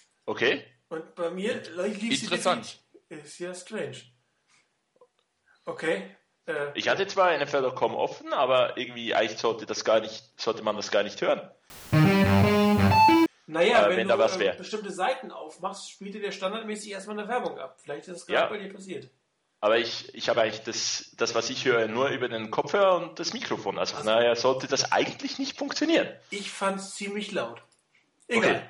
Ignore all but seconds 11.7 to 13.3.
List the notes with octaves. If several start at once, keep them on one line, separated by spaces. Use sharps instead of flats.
D#3
G3
G2
G#3
G2
A5
E4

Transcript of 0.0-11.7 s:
Okay. Und bei mir lief sie Interessant. Ist ja strange. Okay. Äh, Ich hatte zwar NFL.com offen, aber irgendwie eigentlich sollte das gar nicht, sollte man das gar nicht hören.